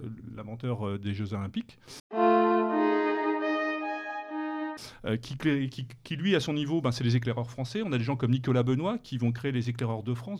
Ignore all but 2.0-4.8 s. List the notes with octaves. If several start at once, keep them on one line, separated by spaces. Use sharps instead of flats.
A3 F4
D#4 G#4
D#5
G#5
D#4